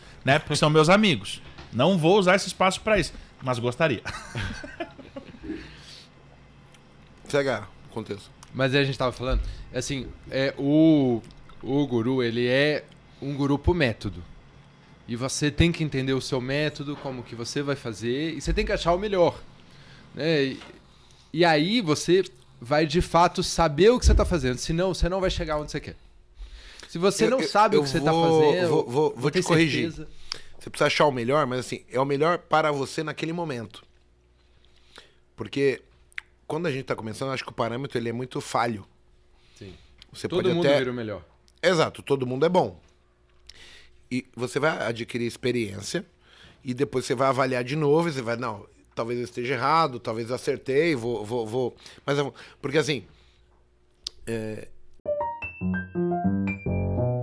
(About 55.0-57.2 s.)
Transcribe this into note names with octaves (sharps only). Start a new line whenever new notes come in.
D5
A#5
E7
F#2
G6
F3
F5
G2
D7
F#1
B2